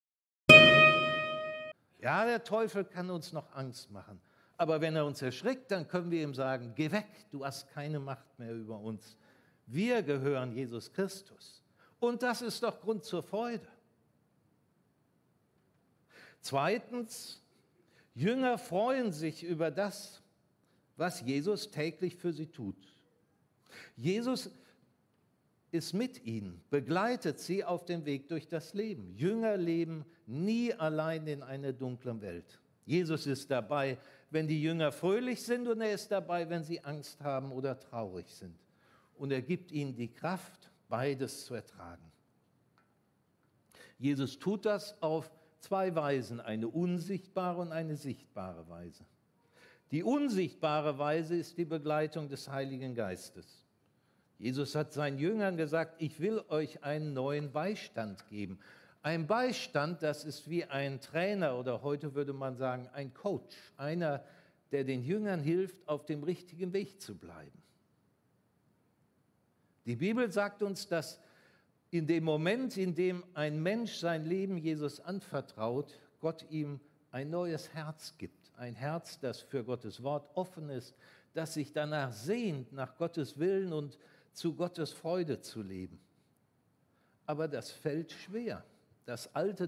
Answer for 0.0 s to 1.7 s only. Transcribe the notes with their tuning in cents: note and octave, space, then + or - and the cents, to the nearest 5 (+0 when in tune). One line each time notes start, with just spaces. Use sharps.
D#5 +5